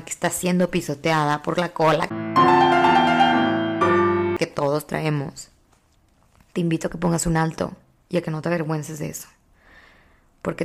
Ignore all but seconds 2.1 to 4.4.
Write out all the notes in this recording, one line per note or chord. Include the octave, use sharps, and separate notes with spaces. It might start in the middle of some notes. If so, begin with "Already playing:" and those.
Already playing: A2 E3
F2 D3 F3 C6
A5
G5
F5
E2 E3 A5
G5
F5
G5
A2 E3
G2 F3 D6